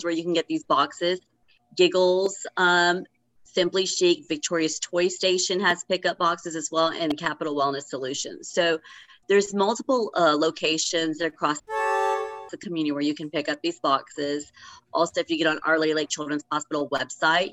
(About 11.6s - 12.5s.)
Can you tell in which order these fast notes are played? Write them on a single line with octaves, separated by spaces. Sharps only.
A4 C#5 A5 G4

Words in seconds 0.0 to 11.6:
where you can get these boxes. Giggles, um, Simply Chic, Victoria's Toy Station has pickup boxes as well, and Capital Wellness Solutions. So there's multiple uh, locations across